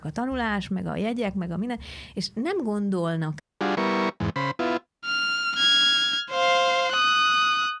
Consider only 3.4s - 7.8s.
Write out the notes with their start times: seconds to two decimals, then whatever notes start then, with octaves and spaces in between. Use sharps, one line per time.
3.61 G3 D4 F4 F#4 G#4
3.77 G3 B3 E4 A#4 C#6
4.20 E2 G#2
4.36 C#3 C5 B5
4.59 B3 E4 F4
5.05 F6
5.56 F6 G#6
6.31 C5 F5
6.93 D#6 F#6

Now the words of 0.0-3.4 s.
a tanulás, meg a jegyek, meg a minden, és nem gondolnak